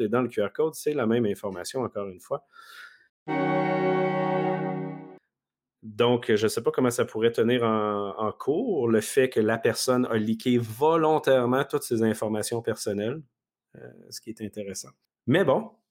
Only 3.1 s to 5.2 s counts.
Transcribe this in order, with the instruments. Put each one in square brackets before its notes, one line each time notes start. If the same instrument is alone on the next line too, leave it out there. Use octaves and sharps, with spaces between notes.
[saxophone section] D#3 F#3 C#4 F#4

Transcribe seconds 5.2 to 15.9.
Donc, je ne sais pas comment ça pourrait tenir en, cours, le fait que la personne a leaké volontairement toutes ses informations personnelles, euh, ce qui est intéressant. Mais bon,